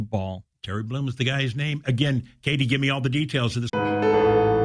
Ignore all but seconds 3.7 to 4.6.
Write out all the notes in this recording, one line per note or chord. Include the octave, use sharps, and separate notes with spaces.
G#2 B4
A4
A1 B4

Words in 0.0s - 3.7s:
a ball. Terry Bloom is the guy's name. Again, Katie, give me all the details of this.